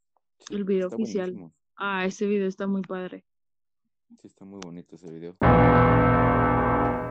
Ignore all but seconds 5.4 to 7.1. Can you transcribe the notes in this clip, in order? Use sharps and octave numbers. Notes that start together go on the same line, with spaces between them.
E1 A#1 E2 B2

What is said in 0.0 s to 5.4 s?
sí, el video oficial. buenísimo. Ah, ese video está muy padre. Sí, está muy bonito ese video.